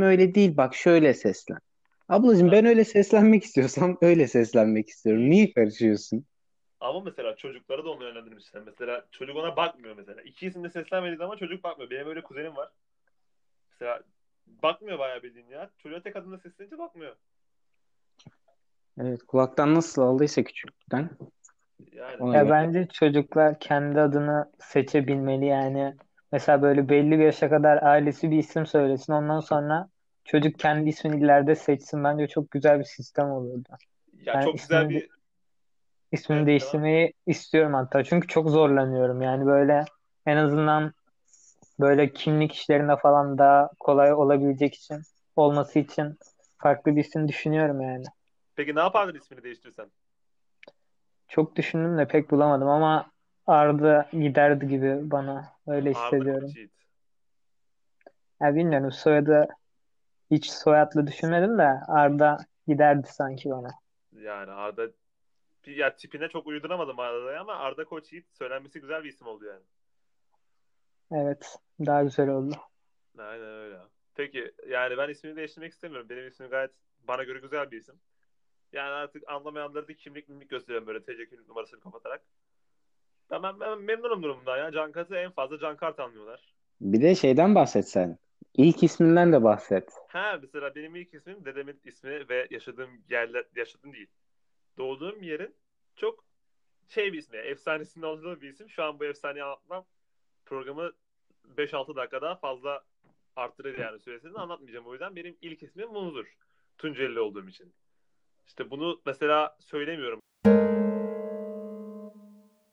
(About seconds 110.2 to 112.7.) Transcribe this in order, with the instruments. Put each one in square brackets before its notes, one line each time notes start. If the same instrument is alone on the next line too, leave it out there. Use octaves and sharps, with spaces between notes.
[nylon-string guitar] G#3 A3 A#4 C#5